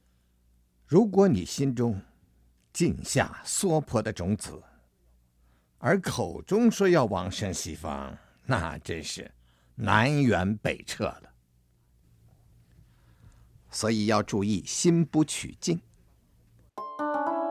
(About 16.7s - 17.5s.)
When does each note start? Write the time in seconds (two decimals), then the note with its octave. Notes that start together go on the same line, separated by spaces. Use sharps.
16.78 C6
16.99 D4
17.14 C#4
17.26 E4